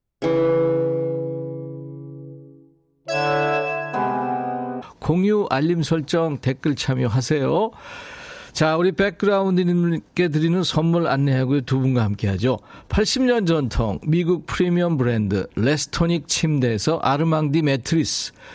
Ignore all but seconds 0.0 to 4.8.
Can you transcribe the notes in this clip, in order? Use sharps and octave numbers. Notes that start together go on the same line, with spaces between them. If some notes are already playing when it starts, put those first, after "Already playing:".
C#3 E3
D3 E4 C#5 E5 G#6 E7
C3 G#3 B3 G#5